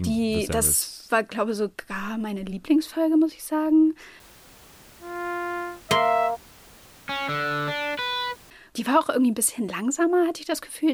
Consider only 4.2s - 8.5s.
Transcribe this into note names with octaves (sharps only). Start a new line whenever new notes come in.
F4
A#3 E5 C6
C#4
D3
D4
B4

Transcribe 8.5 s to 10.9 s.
Die war auch irgendwie ein bisschen langsamer, hatte ich das Gefühl.